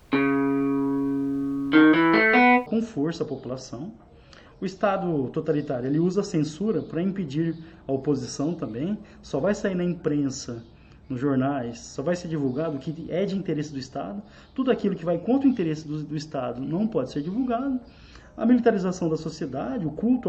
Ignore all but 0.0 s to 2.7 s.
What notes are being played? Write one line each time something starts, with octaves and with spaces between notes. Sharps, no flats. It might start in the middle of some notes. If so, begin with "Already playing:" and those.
C#3
D#3
E3
A3
B3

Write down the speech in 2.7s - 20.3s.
com força a população. O Estado totalitário ele usa a censura para impedir a oposição também. Só vai sair na imprensa nos jornais, só vai ser divulgado o que é de interesse do Estado. Tudo aquilo que vai contra o interesse do, do Estado não pode ser divulgado. a militarização da sociedade, o culto